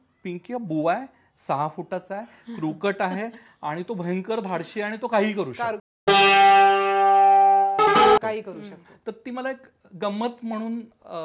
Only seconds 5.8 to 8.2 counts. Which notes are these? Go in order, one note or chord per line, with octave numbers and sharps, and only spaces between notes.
G3 G4
G#4
G4
G#3 G#4